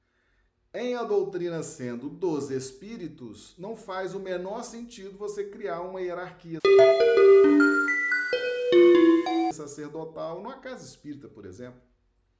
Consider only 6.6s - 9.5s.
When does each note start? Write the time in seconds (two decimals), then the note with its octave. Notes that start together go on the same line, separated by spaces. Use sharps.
6.65 G4
6.79 E5
7.00 A#4
7.17 G4
7.44 D4
7.60 F6
7.88 B6
8.12 F#6
8.33 B4
8.72 F4
8.95 E4
9.26 F#5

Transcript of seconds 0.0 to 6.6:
Em a doutrina sendo dos espíritos, não faz o menor sentido você criar uma hierarquia